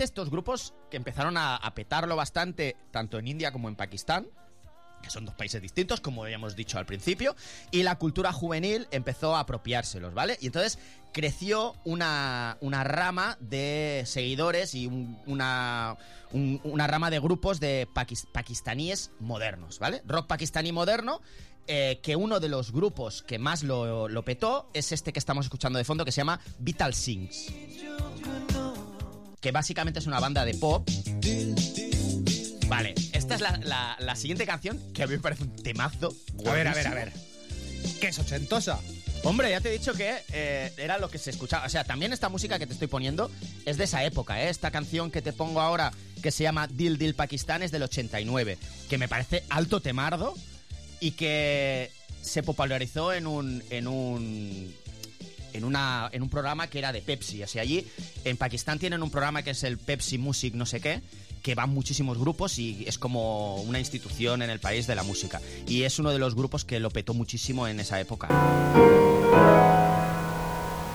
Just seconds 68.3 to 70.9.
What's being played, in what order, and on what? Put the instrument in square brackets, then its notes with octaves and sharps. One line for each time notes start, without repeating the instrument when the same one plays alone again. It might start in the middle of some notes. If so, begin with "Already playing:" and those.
Already playing: [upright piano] F2 D3 F3 B4
G#2 D#3 G3 A#3 A#4
A#4
G#2 E3 G#3 C#4 B4
E5
D#5
F#5